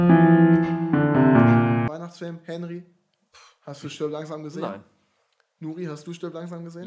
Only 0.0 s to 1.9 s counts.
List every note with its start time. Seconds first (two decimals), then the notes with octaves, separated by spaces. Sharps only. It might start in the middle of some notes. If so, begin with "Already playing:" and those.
Already playing: F3
0.09 E3
0.93 D3
1.15 C3
1.35 A#2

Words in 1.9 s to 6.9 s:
Weihnachtsfilm? Henry, hast du Stirb langsam gesehen? Nein. Nuri, hast du Stirb langsam gesehen?